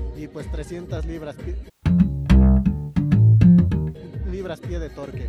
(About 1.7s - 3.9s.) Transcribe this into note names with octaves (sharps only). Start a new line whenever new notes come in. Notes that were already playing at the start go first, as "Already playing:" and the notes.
F2
C#2
C2
D2
D3
A1
F3
F2
D#2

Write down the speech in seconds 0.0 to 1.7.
y pues 300 libras,